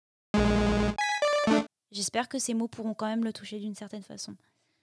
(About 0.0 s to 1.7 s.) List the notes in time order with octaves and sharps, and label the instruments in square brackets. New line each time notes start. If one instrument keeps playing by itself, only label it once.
[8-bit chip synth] A#1 G#3
G#5 B6
D5
A3 D4